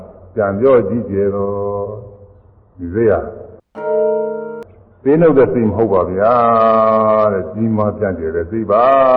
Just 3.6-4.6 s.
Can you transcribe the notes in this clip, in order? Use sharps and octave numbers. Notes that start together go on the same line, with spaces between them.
A2 D#3 A#4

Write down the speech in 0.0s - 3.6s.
ပြန်ပြောကြည့်ကြတော့ဒီစိတ်ဟာ